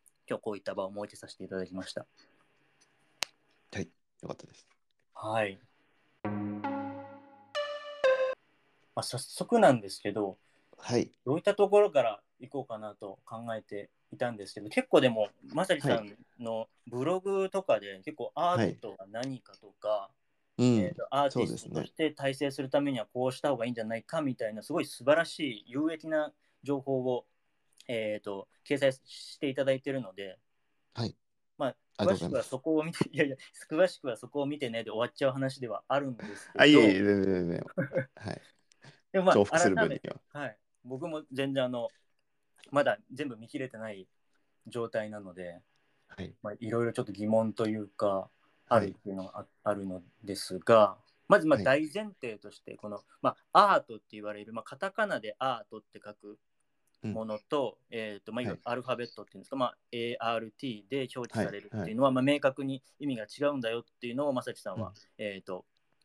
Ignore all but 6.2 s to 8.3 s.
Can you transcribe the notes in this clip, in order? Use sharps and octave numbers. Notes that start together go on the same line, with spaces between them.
G#2
C#4
D5
C5